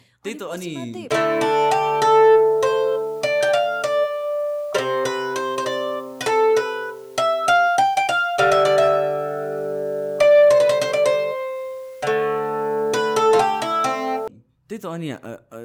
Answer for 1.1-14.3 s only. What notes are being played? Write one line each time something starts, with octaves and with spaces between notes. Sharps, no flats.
D3 A3 E4
D4
G4
A4
C5
D5
G5
F5
D5
C3 G3 C5
B4
C5
C5
D5
B4
A4
B4
E5
F5
G5
G5
F5
D3 G3 F5
E5
D5
E5
D5
C5
B4
C5
C5
D5
C5
D3 A3
B4
A4
F4
G4
E4
C4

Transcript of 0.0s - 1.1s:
त्यही त अनि